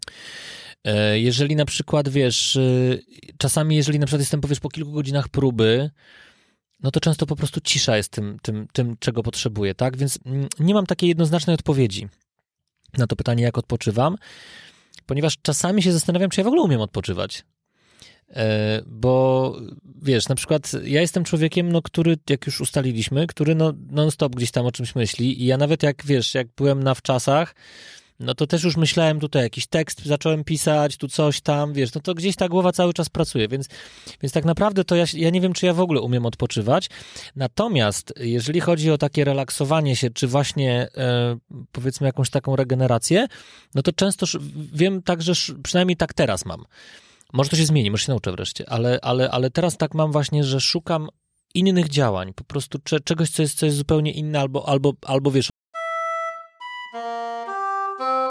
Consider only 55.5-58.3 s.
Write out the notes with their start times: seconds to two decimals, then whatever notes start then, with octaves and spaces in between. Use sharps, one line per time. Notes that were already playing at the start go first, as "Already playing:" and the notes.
55.74 E5
56.61 B5
56.93 A#3
57.47 G4
57.99 C4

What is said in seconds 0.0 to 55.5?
E, jeżeli na przykład, wiesz, y, czasami jeżeli na przykład jestem, powiesz, po kilku godzinach próby, no to często po prostu cisza jest tym, tym, tym, czego potrzebuję, tak? Więc mm, nie mam takiej jednoznacznej odpowiedzi na to pytanie, jak odpoczywam, ponieważ czasami się zastanawiam, czy ja w ogóle umiem odpoczywać. E, bo wiesz, na przykład ja jestem człowiekiem, no, który, jak już ustaliliśmy, który no, non-stop gdzieś tam o czymś myśli i ja nawet jak, wiesz, jak byłem na wczasach, no to też już myślałem tutaj jakiś tekst, zacząłem pisać, tu coś tam, wiesz, no to gdzieś ta głowa cały czas pracuje, więc, więc tak naprawdę to ja, ja nie wiem, czy ja w ogóle umiem odpoczywać. Natomiast jeżeli chodzi o takie relaksowanie się, czy właśnie e, powiedzmy jakąś taką regenerację, no to często wiem tak, że przynajmniej tak teraz mam. Może to się zmieni, może się nauczę wreszcie, ale, ale, ale teraz tak mam właśnie, że szukam innych działań, po prostu czegoś, co jest, co jest zupełnie inne, albo, albo, albo wiesz,